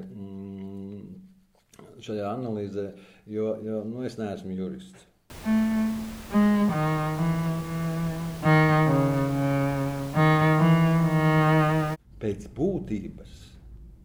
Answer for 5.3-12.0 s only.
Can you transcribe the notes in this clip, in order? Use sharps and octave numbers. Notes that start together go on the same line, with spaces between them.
A3
G#3
D#3
E3
E3
D#3
C#3
C#3
D#3
E3
D#3